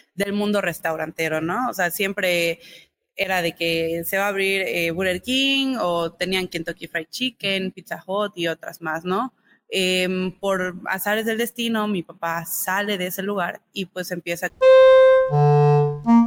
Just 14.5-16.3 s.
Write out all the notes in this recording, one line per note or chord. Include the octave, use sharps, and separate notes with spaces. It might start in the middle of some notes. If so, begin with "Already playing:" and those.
C5
D3
A#3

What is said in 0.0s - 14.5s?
del mundo restaurantero, ¿no? O sea, siempre era de que se va a abrir eh, Burger King o tenían Kentucky Fried Chicken, Pizza Hut y otras más, ¿no? Em, por azares del destino, mi papá sale de ese lugar y pues empieza a